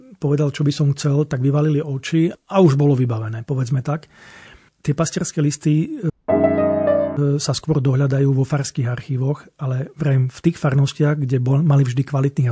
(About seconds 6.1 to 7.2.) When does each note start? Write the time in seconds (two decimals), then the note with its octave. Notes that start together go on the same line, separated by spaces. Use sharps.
6.28 F#2 D#3 G#3 E5
6.44 E5
6.58 D#5
6.87 D5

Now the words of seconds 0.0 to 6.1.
povedal, čo by som chcel, tak vyvalili oči a už bolo vybavené, povedzme tak. Tie pastierské listy e,